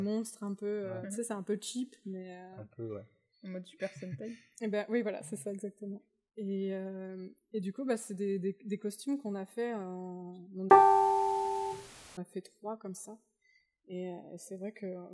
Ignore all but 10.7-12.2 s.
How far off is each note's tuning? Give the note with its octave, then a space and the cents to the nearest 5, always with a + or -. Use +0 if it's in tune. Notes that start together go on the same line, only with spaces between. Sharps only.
G4 +0 A5 +0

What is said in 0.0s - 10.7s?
monstres un peu, tu sais, c'est un peu cheap, mais... Un peu, ouais. En mode Super Sentai. et eh ben oui, voilà, c'est ça exactement. Et, et du coup, bah, c'est des, des, des, costumes qu'on a fait, on